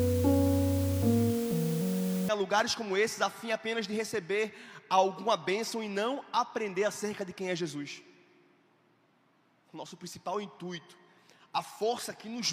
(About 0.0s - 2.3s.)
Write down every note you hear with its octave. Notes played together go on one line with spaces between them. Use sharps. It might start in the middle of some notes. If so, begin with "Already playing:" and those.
Already playing: F#2 B3
C#4
G#2 A#3
D#3
E3
F#3